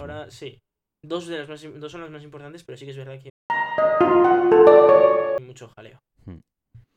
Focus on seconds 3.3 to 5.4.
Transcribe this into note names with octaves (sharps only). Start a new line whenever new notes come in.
A#5
D#5
F4
F#5
A4
D5
C#5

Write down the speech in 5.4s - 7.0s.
hay mucho jaleo.